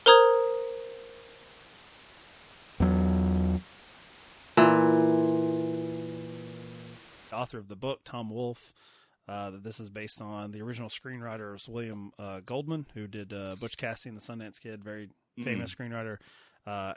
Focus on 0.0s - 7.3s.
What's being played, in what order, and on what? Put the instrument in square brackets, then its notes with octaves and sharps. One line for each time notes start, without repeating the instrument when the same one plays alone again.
[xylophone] A#4 C5 A#5 D#6 G#6
[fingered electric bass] E2 F#3
[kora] A#2 E3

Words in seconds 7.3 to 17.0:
author of the book, Tom Wolfe. Uh, that this is based on the original screenwriter was William uh, Goldman, who did uh, Butch Cassidy and the Sundance Kid, very famous screenwriter. Uh,